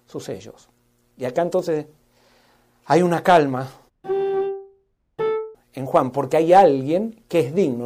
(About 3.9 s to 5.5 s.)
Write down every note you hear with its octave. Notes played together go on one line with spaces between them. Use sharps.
G4
A4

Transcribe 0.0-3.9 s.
sus sellos. Y acá entonces hay una calma